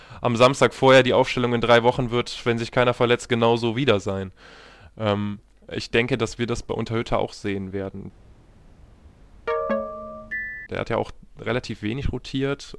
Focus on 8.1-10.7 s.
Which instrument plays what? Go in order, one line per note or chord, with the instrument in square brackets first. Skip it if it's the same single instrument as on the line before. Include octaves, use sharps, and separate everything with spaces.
[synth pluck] A#4 C#5 [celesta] D#5 D6
[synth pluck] A3 C#5
[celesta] A6 B6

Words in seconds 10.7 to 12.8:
Der hat ja auch relativ wenig rotiert.